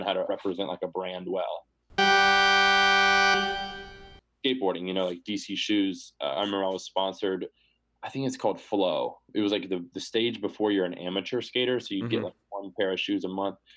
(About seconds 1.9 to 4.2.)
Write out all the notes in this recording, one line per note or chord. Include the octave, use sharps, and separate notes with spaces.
G3 G4 F#5 G5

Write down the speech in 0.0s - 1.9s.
how to represent like a brand well.